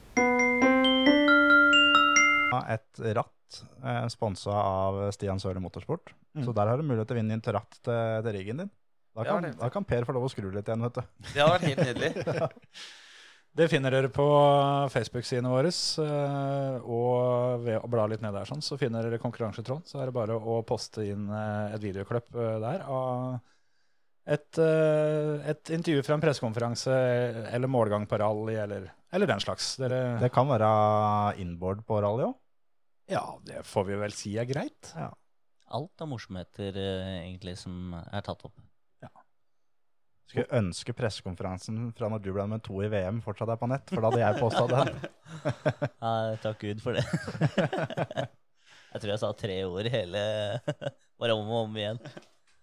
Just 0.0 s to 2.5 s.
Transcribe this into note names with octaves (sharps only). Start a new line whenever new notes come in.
B3 C7
C7
C4 C7
G7
D4 B6
F6
F6
F7
E6
C7